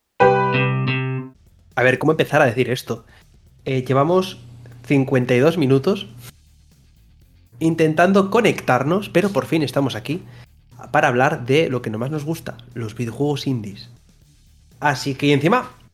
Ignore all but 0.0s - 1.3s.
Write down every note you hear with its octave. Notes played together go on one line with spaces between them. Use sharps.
C2 G4 B4
C3
C3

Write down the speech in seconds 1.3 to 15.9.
a ver, ¿cómo empezar a decir esto? Eh, llevamos 52 minutos intentando conectarnos, pero por fin estamos aquí para hablar de lo que más nos gusta, los videojuegos indies. Así que encima